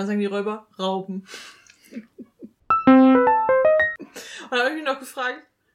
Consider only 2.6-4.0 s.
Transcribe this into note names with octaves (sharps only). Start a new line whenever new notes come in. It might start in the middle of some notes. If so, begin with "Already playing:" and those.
E6
C4
B4
A5
C5
D#5
A#6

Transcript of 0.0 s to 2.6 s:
dann sagen die Räuber, rauben. und